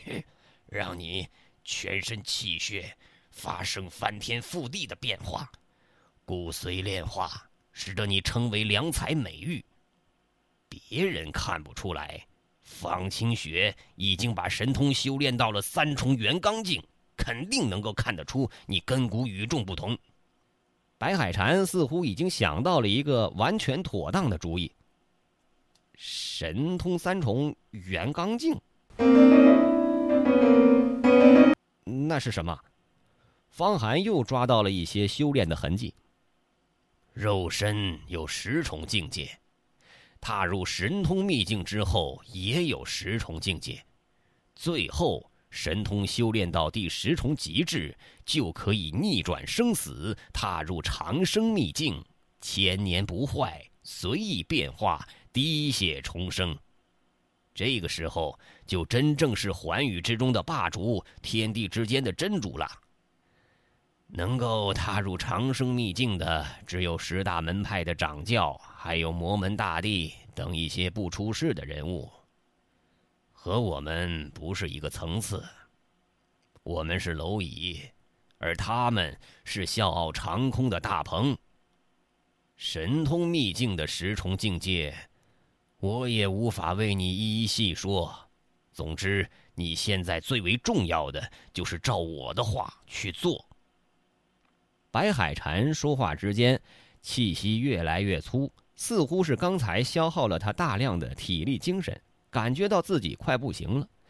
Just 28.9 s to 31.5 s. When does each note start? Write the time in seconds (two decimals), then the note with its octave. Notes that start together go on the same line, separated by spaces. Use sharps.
28.99 A#3 C4
29.15 C4 D4
29.31 C#4 D#4
29.46 D4 E4
30.09 C4 D4
30.25 B3 C#4
30.41 A#3 C4
31.04 B3 C#4
31.20 C4 D4
31.35 C#4 D#4